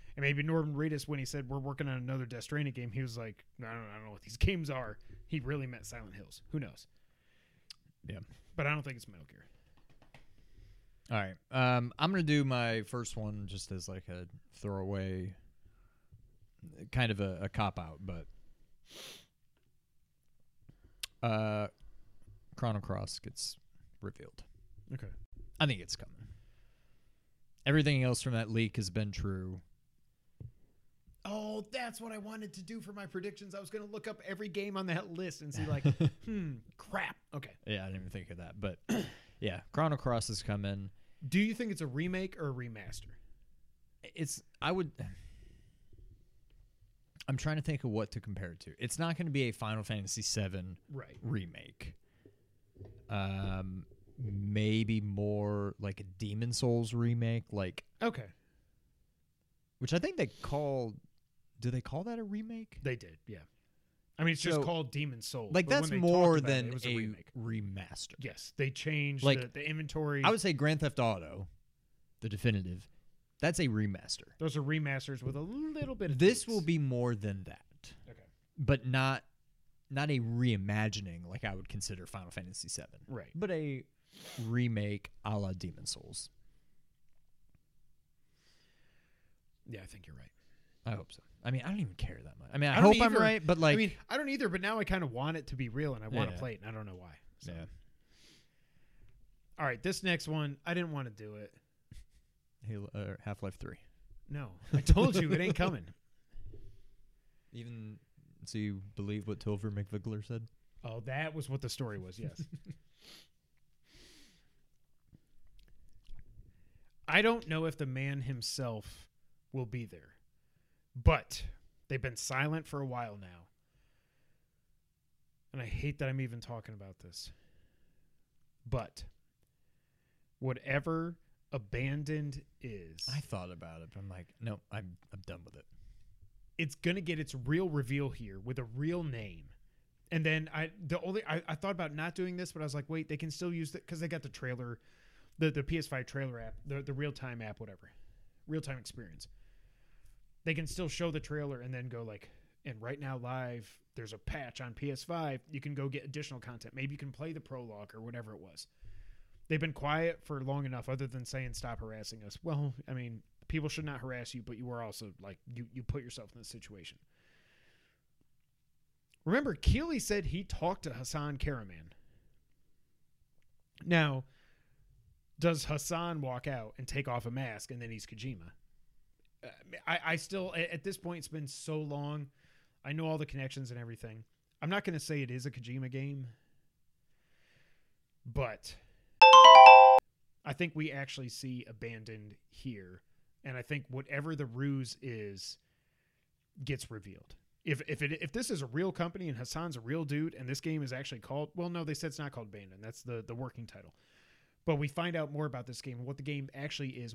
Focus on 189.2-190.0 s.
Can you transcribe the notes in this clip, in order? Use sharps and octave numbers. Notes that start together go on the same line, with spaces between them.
C5 A5
C6
E5 B5
G5
C5 A5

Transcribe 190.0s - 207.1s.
I think we actually see abandoned here, and I think whatever the ruse is gets revealed. If if it if this is a real company and Hasan's a real dude, and this game is actually called well, no, they said it's not called Abandoned. That's the the working title. But we find out more about this game and what the game actually is.